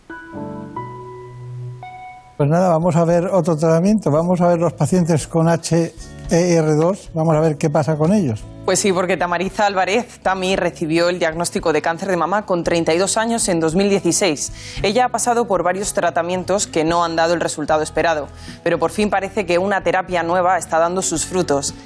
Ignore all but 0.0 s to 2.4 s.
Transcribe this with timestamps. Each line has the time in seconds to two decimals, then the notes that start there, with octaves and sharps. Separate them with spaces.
0.10 E4 F#6
0.33 G2 D3 A3
0.76 B2 B5
1.83 F#5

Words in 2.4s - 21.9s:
Pues nada, vamos a ver otro tratamiento. Vamos a ver los pacientes con H ER2, vamos a ver qué pasa con ellos. Pues sí, porque Tamariza Álvarez, Tami, recibió el diagnóstico de cáncer de mama con 32 años en 2016. Ella ha pasado por varios tratamientos que no han dado el resultado esperado, pero por fin parece que una terapia nueva está dando sus frutos.